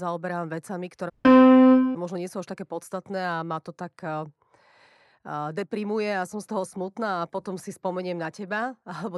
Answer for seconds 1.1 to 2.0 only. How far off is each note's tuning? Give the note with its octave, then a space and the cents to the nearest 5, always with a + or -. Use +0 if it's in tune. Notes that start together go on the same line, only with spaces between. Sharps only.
C4 -25